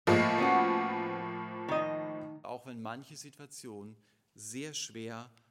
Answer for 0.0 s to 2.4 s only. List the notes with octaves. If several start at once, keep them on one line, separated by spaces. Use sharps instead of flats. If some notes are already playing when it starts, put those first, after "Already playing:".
A2 F3 G#3 A#3
B3 C#4 F#4
D#3 D#5